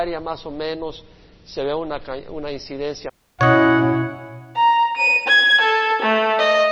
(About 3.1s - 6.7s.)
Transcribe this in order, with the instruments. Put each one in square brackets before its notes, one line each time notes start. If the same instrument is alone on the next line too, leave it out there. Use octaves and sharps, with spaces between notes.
[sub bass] B2 [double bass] C#4 E4 [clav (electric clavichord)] C#5 D#5 [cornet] F#5
[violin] A#5
D#7
G#6
A4
A3
D#5